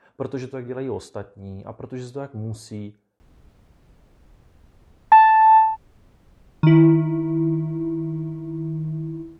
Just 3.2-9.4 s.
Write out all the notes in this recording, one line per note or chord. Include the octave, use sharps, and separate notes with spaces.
A5
D#3 E4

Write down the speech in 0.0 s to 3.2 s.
protože to tak dělají ostatní a protože se to tak musí.